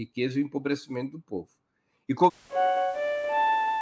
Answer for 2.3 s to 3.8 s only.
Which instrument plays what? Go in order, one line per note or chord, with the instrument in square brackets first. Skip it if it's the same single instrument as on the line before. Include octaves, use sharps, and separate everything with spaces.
[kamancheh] C#5 F#5
D5
A5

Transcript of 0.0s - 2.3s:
riqueza e o empobrecimento do povo. E,